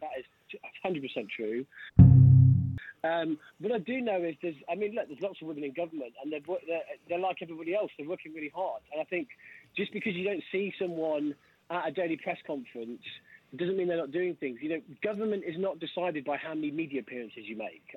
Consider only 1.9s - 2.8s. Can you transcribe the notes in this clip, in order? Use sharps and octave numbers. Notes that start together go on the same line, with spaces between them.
G2 C3 F3 C4